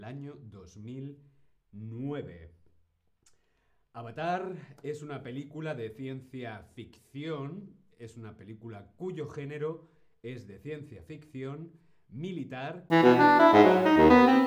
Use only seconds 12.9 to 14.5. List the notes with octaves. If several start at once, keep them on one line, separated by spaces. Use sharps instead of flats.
E3
B2
D4
E4
G#2
F#3
D#4
D#2
B3
C4